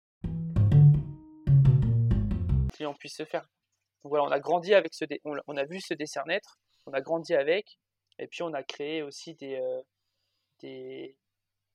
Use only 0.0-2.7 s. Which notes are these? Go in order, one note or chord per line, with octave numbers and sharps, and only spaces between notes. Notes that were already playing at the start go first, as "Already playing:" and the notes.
E3
G#2
D3
D#4
C#3
B2
A#2
G#1
F2
C2